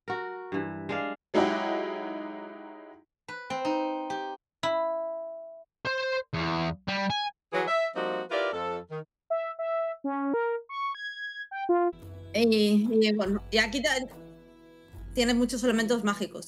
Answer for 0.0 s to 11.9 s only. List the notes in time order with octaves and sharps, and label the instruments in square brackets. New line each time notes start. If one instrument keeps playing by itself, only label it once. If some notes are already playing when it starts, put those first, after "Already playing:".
[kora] F#4 A#4
G2 E3
G#3 D4 F5
[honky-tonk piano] F#3 G#3 D#4 E4 F#4 G4
[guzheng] B4
C4
D#4
G4
E4
[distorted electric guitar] C5
E2
G3
G#5
[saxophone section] E3 F#3 G#4
E5
F3 G3 A#3 C4 D#4 F#4
E4 F4 G4 A#4 B4 D5
F2 A4
D#3
[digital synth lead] E5
E5
C#4
A#4
C#6
G#6
G5
F4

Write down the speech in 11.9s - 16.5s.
Y, y, bueno, y aquí tiene muchos elementos mágicos.